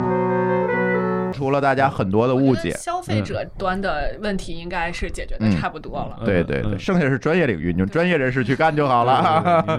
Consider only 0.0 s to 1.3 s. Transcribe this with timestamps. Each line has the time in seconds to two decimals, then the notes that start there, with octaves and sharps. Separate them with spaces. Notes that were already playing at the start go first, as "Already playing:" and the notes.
Already playing: B2 F#3 B3
0.09 C5
0.29 C5
0.48 C5
0.61 A4
0.67 B2 F#3 B3 B4
0.94 A4